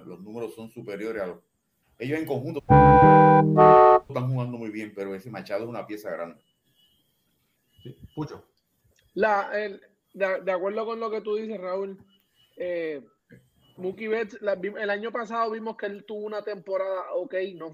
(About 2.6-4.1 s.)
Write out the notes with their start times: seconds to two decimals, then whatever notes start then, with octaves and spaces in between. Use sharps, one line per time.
2.70 C#2 D3 B4 G5
3.02 D#3 G3
3.57 F#4 A4 D#5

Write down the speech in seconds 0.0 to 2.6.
Los números son superiores a los. Ellos en conjunto